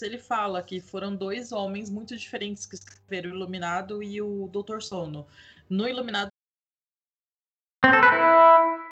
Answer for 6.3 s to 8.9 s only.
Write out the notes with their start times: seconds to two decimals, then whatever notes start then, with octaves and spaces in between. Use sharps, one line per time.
7.84 C4
7.93 A4
8.03 B4
8.12 E4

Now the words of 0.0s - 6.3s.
ele fala que foram dois homens muito diferentes que escreveram o Iluminado e o Doutor Sono. No Iluminado,